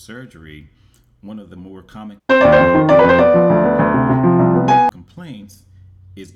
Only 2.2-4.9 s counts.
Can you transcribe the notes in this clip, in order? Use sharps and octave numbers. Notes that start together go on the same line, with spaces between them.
C4 C5
D#2 D5
C5
F2
D#3
F2 D5
B4
F2
C5
B3 D5
F3
D2
B3
D2
C3
C3
F3
C2
B3
B3 G#5